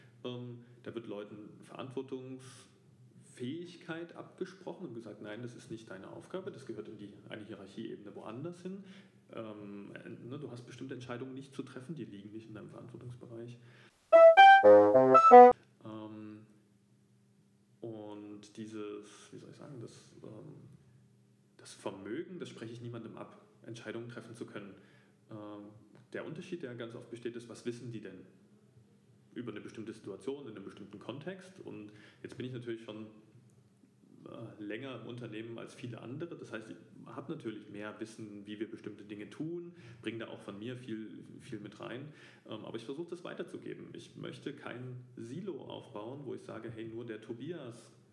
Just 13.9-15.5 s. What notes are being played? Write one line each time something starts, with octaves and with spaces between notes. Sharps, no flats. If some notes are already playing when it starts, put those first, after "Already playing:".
E5
G5
G#2
C3
E6
B3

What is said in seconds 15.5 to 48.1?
Ähm, und dieses, wie soll ich sagen, das, ähm, das Vermögen, das spreche ich niemandem ab, Entscheidungen treffen zu können. Der Unterschied, der ganz oft besteht, ist, was wissen die denn über eine bestimmte Situation, in einem bestimmten Kontext? Und jetzt bin ich natürlich schon äh, länger im Unternehmen als viele andere. Das heißt, ich habe natürlich mehr Wissen, wie wir bestimmte Dinge tun, bringe da auch von mir viel, viel mit rein. Ähm, aber ich versuche das weiterzugeben. Ich möchte kein Silo aufbauen, wo ich sage, hey, nur der Tobias